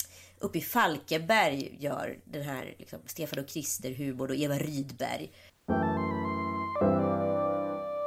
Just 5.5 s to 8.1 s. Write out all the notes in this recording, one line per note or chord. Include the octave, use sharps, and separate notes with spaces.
F#2 E3 A3 E4 G5
A5
C6
B5
C6
C6
D5
G2 E3 G3 C4 E5
D5
D5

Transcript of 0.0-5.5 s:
uppe i Falkenberg gör den här liksom, Stefan och Krister humor och Eva Rydberg.